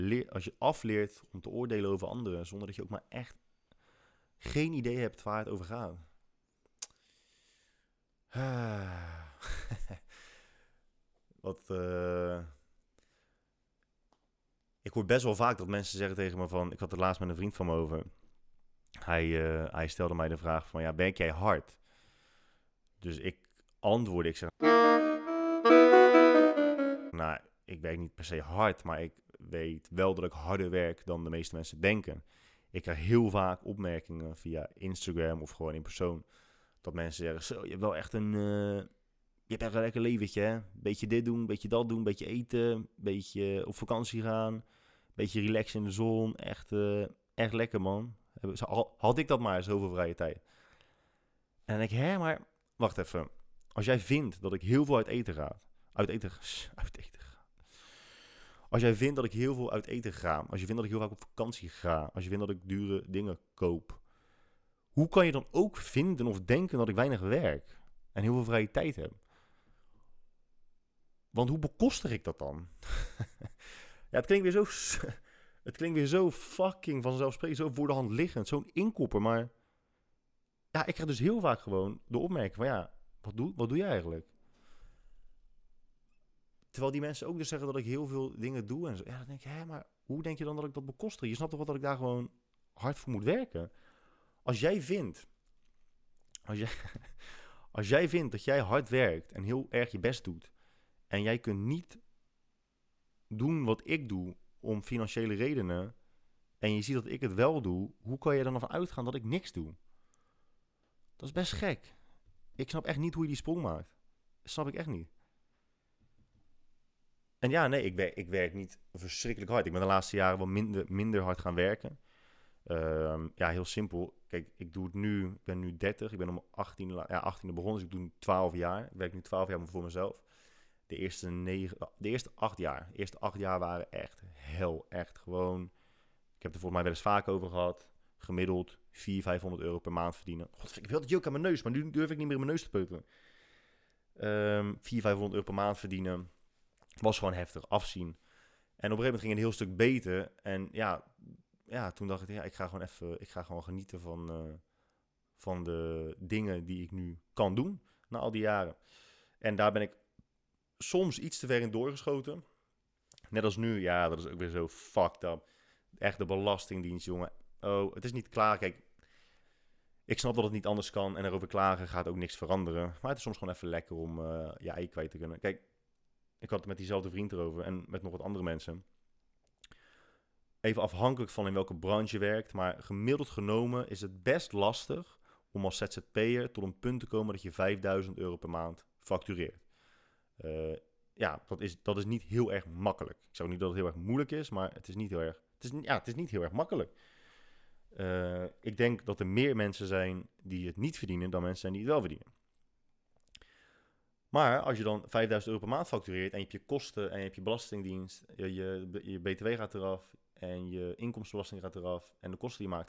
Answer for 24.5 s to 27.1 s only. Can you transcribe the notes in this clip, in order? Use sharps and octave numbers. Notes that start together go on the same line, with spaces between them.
D#3 A#3 E4
D#4
E4
A#3
B3 E4
F#4
E4
D#4
D4
C#4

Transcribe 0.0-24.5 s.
als je afleert om te oordelen over anderen, zonder dat je ook maar echt geen idee hebt waar het over gaat. Wat, uh, ik hoor best wel vaak dat mensen zeggen tegen me van... Ik had het laatst met een vriend van me over. Hij, uh, hij stelde mij de vraag van... Ja, werk jij hard? Dus ik antwoordde, ik zeg...